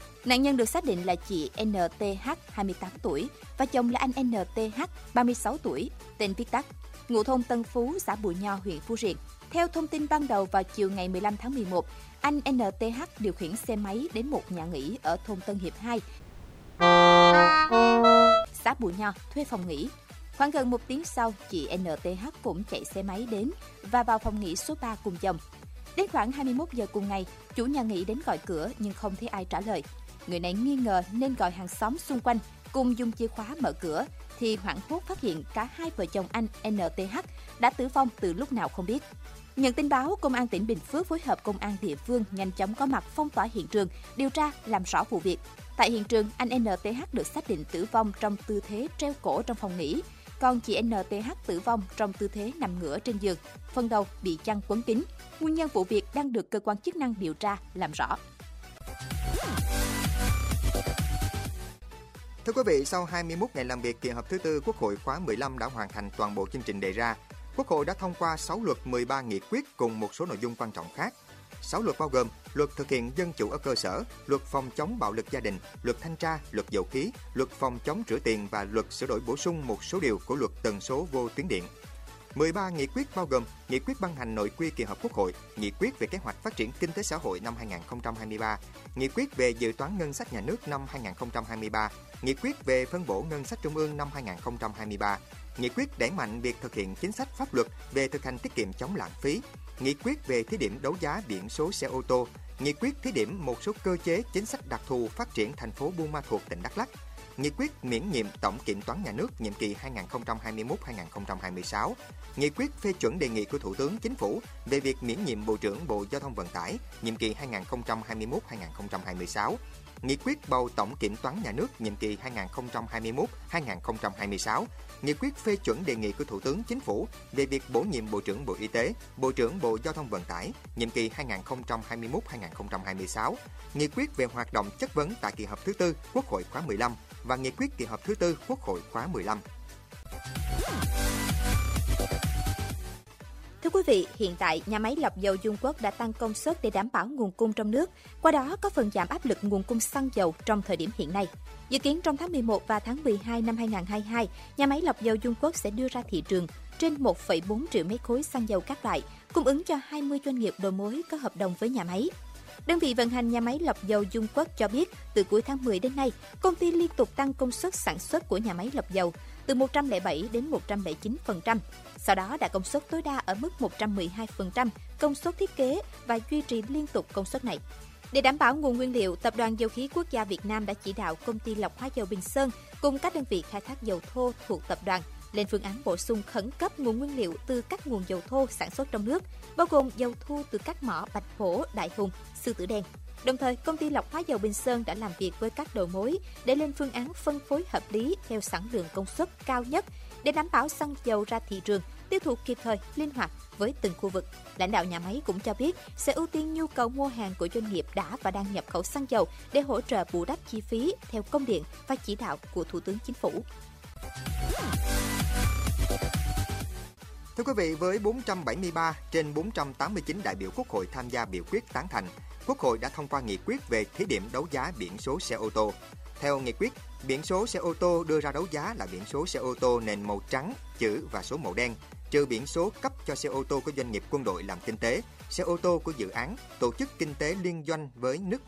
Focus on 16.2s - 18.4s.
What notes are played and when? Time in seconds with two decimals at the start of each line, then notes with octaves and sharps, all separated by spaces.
16.81 F3 G4
17.32 D#4
17.71 A#3 F#4
18.03 E5